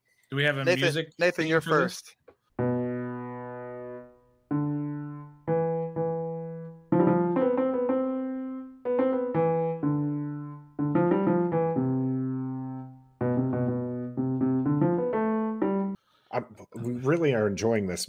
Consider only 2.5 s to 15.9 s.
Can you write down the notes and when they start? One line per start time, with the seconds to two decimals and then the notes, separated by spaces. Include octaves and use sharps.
2.59 B2
4.51 D3
5.48 E3
5.96 E3
6.92 F3
7.00 G3
7.07 F3
7.36 C4
7.41 B3
7.57 C4
7.73 B3
7.89 C4
8.85 B3
8.99 C4
9.12 B3
9.34 E3
9.83 D3
10.79 D3
10.95 F3
11.11 G3
11.27 F3
11.52 E3
11.76 C3
13.21 B2
13.37 C3
13.53 B2
13.68 B2
14.17 C3
14.41 C3
14.65 D3
14.81 F3
14.98 B3
15.13 A3
15.62 G3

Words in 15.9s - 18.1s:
I'm, we really are enjoying this.